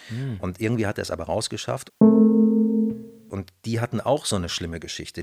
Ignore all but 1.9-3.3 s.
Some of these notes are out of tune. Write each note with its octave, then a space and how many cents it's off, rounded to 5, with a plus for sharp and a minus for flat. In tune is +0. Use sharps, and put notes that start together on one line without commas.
A3 -15 C4 +0 A#4 -25